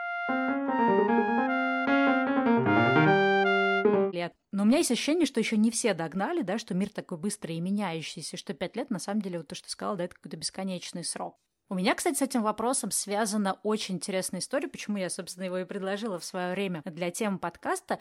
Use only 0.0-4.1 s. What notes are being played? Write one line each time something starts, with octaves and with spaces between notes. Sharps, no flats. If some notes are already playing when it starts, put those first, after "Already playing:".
Already playing: F5
C4
C#4
C4 A#5
A#3
G3
G#3
A#3 G#5
G#3
A#3
C4
F5
C#4 F5
C4
C#4
C4
A#3
C3
G#2 F5
A#2
C3
D#3
G3 G5
F5
G#3
G3